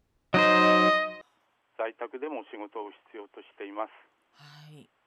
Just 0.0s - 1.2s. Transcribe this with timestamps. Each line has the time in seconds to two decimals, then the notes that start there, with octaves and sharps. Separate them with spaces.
0.34 F#3 D#4 C5 D#5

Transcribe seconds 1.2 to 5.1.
在宅でも仕事を必要としています。はい